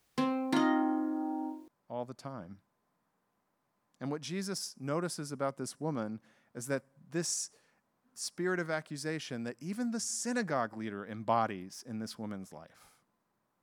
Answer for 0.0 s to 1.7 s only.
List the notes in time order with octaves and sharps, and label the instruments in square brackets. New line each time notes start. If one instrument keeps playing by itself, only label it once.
[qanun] C4
[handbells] C4 D#4 [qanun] F4 D#5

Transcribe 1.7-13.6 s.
all the time. And what Jesus notices about this woman is that this spirit of accusation that even the synagogue leader embodies in this woman's life